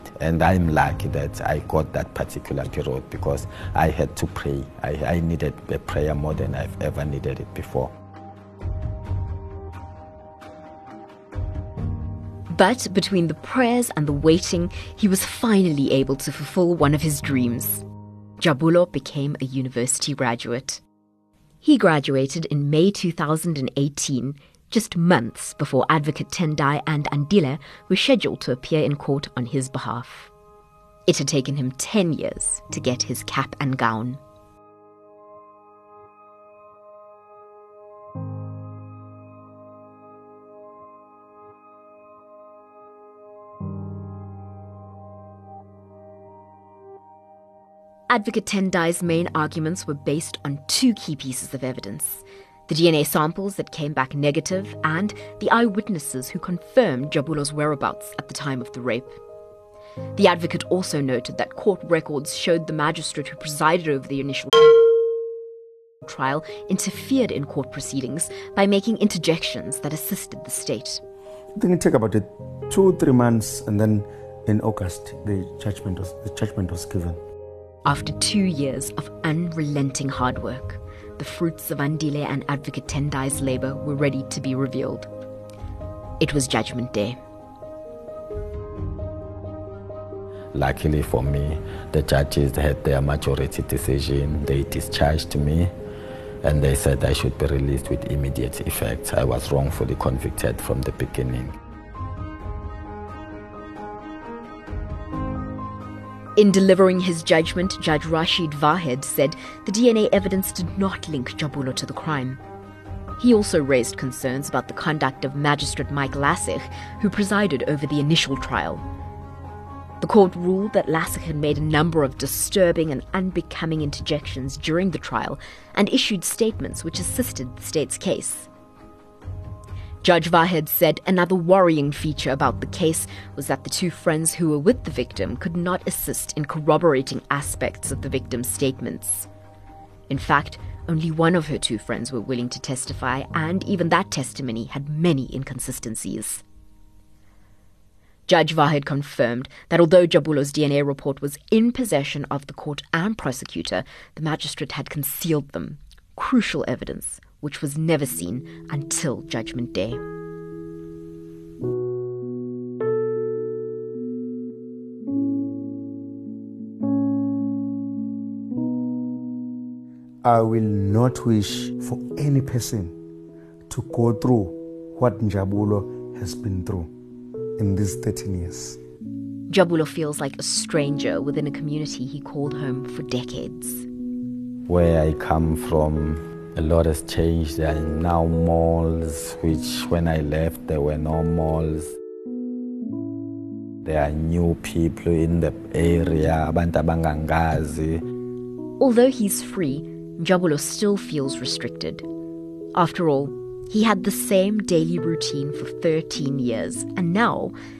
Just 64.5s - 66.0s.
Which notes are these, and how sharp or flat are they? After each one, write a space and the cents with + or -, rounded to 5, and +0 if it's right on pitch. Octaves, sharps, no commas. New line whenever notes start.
A#4 -30 C6 +35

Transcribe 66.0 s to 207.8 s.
trial interfered in court proceedings by making interjections that assisted the state. I think it took about two, three months, and then in August, the judgment was, the judgment was given. After two years of unrelenting hard work, the fruits of Andile and Advocate Tendai's labor were ready to be revealed. It was Judgment Day. Luckily for me, the judges had their majority decision. They discharged me and they said I should be released with immediate effect. I was wrongfully convicted from the beginning. In delivering his judgment, Judge Rashid Vahed said the DNA evidence did not link Jabulo to the crime. He also raised concerns about the conduct of Magistrate Mike Lassig, who presided over the initial trial. The court ruled that Lassig had made a number of disturbing and unbecoming interjections during the trial and issued statements which assisted the state's case. Judge Vahed said another worrying feature about the case was that the two friends who were with the victim could not assist in corroborating aspects of the victim's statements. In fact, only one of her two friends were willing to testify, and even that testimony had many inconsistencies. Judge Vahed confirmed that although Jabulo's DNA report was in possession of the court and prosecutor, the magistrate had concealed them, crucial evidence which was never seen until Judgment Day. I will not wish for any person to go through what Njabulo has been through in these 13 years. Jabulo feels like a stranger within a community he called home for decades. Where I come from, a lot has changed. There are now malls, which when I left, there were no malls. There are new people in the area, abantu abangangazi. Although he's free, Jabulo still feels restricted. After all, he had the same daily routine for 13 years, and now